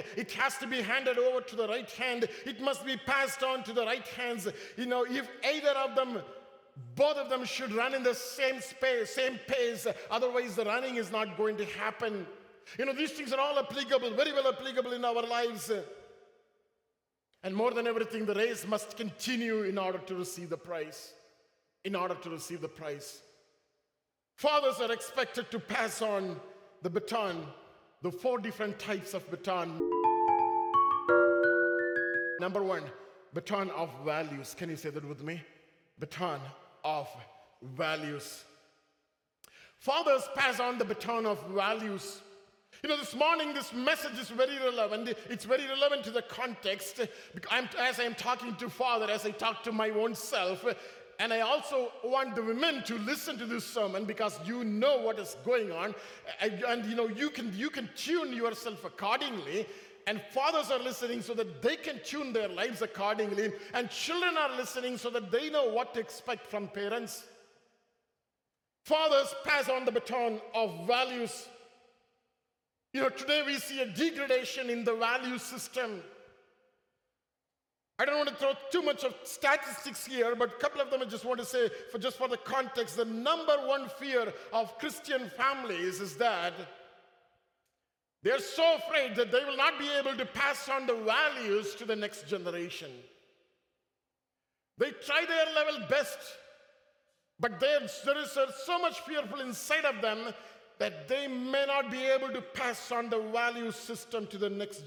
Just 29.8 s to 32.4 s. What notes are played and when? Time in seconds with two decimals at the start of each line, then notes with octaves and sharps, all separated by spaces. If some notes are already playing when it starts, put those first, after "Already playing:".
Already playing: D4 F4 A4
29.92 B5
30.04 A5
30.28 G#5
30.39 A5
30.74 C#6
30.91 D6
31.09 F4 B4 D5 F6
31.43 F#6
31.79 A6
31.96 G#6
32.14 G#6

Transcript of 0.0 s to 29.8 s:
It has to be handed over to the right hand. It must be passed on to the right hands. You know, if either of them, both of them should run in the same space, same pace, otherwise the running is not going to happen. You know, these things are all applicable, very well applicable in our lives. And more than everything, the race must continue in order to receive the prize. In order to receive the prize. Fathers are expected to pass on the baton, the four different types of baton.